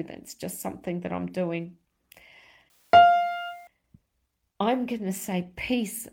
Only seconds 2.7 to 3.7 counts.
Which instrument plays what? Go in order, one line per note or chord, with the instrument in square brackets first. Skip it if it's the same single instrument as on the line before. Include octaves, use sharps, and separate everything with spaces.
[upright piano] F5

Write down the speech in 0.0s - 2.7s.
That's just something that I'm doing.